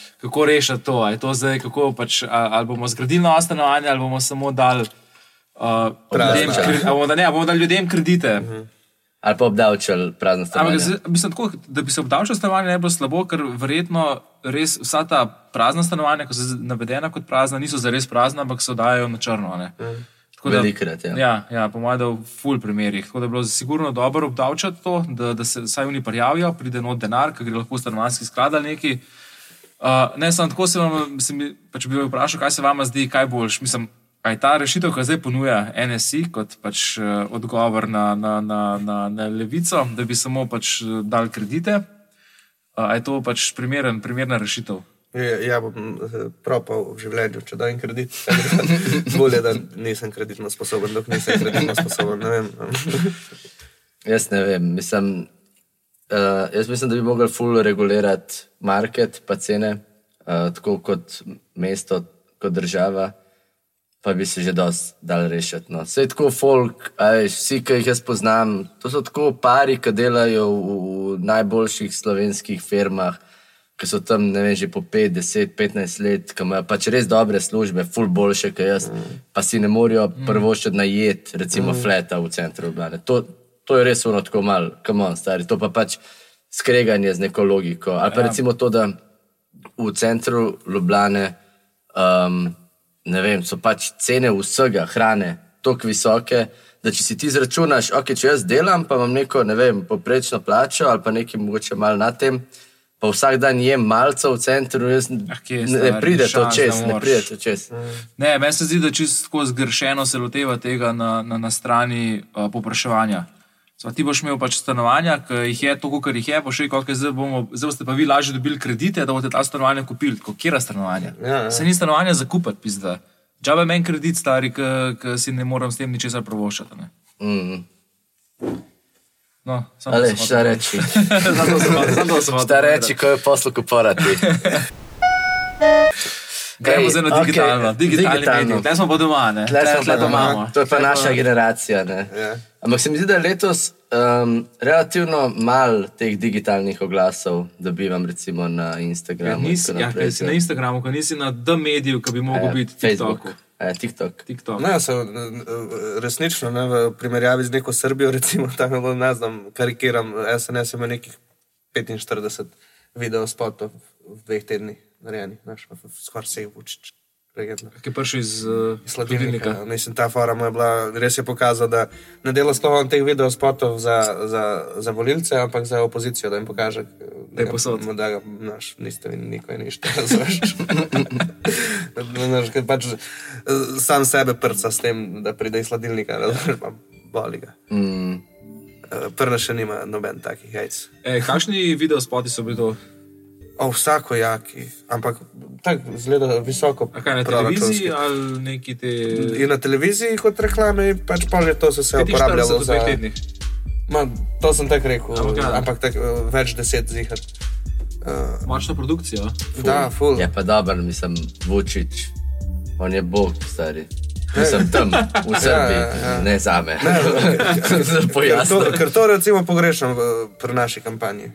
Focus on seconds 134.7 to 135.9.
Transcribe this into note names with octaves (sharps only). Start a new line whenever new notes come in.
F#5
D4 D#5